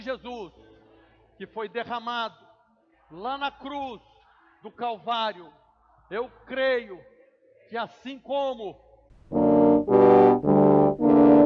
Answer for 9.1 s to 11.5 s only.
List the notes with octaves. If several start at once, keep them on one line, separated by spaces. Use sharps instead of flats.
F#2 D3 A#3 D4
B2 G3 B3 D4 G4
D2 D3 G3
E2 D3 A#3 D4